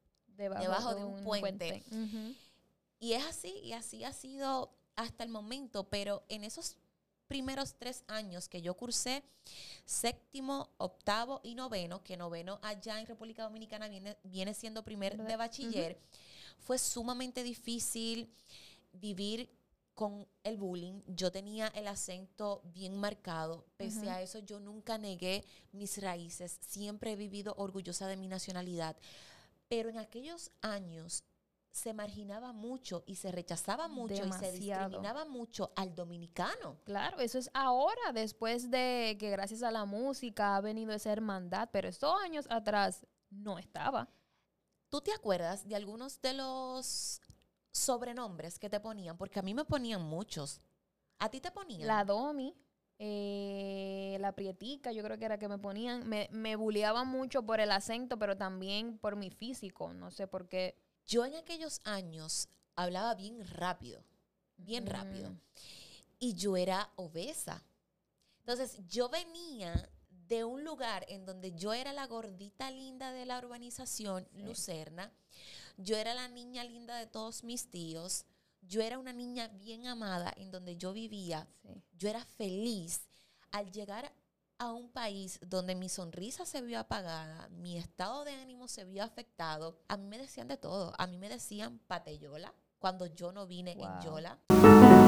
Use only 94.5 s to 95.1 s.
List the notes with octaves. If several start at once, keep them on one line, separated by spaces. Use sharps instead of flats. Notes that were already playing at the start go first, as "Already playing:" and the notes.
Already playing: G#2 F#3
G#2 A4
B3
F#3